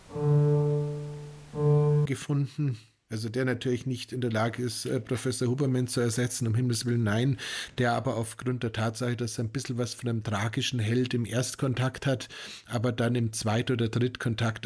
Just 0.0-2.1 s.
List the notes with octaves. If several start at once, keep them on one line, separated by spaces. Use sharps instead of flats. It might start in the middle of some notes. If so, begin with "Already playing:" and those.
D3
D3